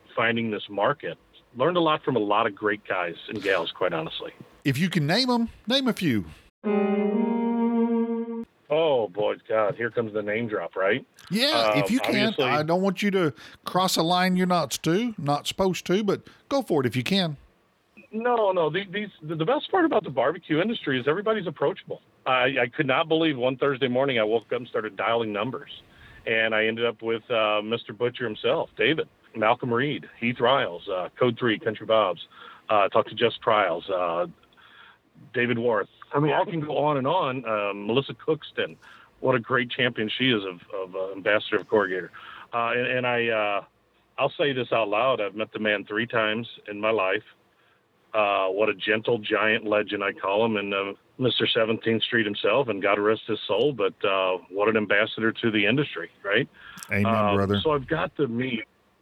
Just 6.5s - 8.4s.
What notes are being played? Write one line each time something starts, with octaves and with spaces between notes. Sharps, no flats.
G3 G#3
A#3